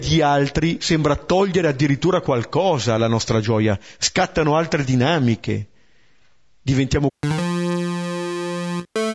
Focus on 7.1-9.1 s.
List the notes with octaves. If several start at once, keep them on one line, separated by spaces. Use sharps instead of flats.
D3
D#3
F3
A3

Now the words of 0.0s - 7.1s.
di altri sembra togliere addirittura qualcosa alla nostra gioia, scattano altre dinamiche, diventiamo